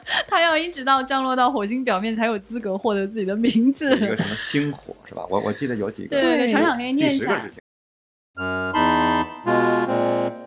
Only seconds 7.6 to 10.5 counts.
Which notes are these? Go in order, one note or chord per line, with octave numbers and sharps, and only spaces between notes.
F#2 F6
E2 D#4 A5 B5 C6
B2 G#3 F4
A#2 G#3 C4